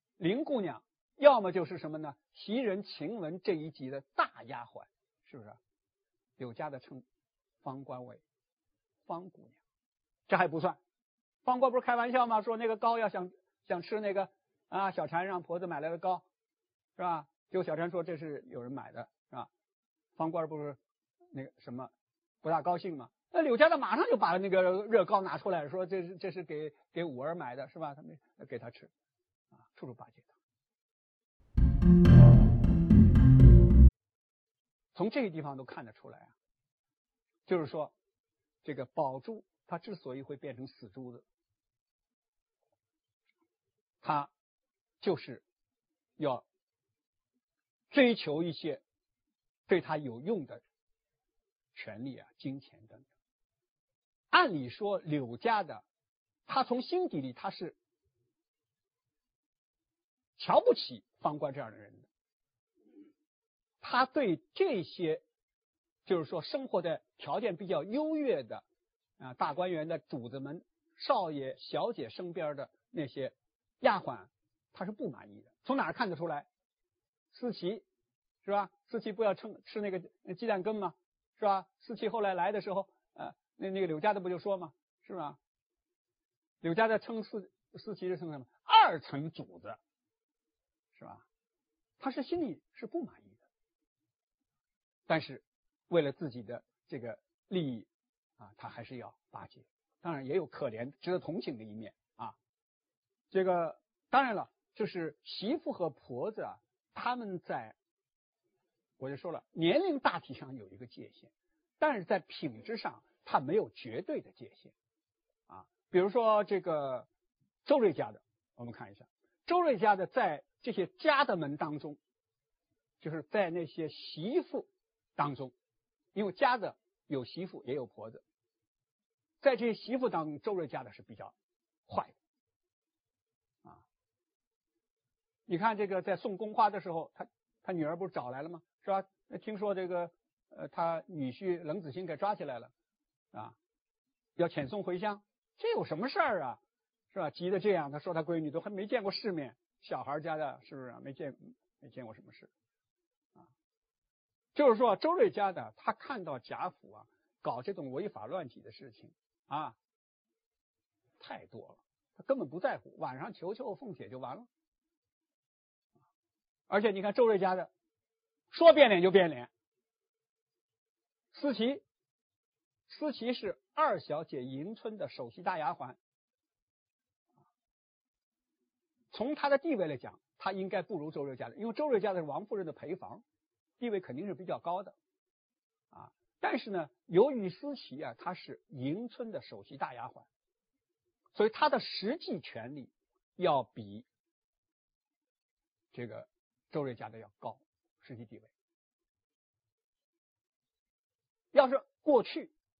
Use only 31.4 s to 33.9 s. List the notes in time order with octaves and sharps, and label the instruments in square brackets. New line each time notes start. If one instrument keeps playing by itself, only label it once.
[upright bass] C#3
F3
E1
D#1
E3
F1
C3
A#1
C2